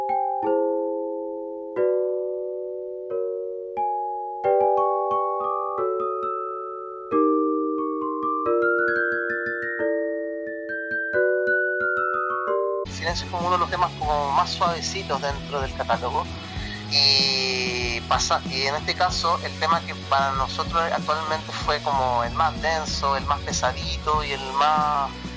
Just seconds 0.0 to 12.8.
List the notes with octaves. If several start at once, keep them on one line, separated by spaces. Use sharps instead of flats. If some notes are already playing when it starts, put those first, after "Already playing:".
Already playing: G4 C5 G#5
G5
E4 G#4 C5 A5
F#4 B4 D5
F#4 A#4 C#5
G#5
G4 B4 D5 G5
G#5
C#6
C#6
D#6
D6
F#4 A4 C#5 E6
D#6
E6
D#4 G4 A#4 D6
C#6
C6
D6
F4 A#4 D5 E6
F6
F#6
G#6
G6
G#6
A6
A6
A#6
E4 A4 D5
A6
G6
G6
F#4 B4 D5 F#6
F#6
F6
E6
D#6
C#6
G4 A#4 D5 C6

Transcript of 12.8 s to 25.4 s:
silencio es como uno de los temas como más suavecitos dentro del catálogo. Y pasa, y en este caso el tema que para nosotros actualmente fue como el más denso, el más pesadito y el más